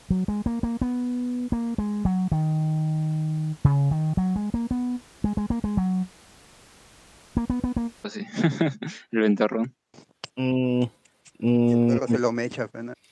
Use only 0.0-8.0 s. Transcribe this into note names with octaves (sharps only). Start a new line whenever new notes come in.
F#3
G#3
A#3
A#3
B3
A#3
G#3
F#3
D#3
C#3
D#3
F#3
G#3
A#3
B3
G#3
G#3
A#3
G#3
F#3
A#3
B3
B3
A#3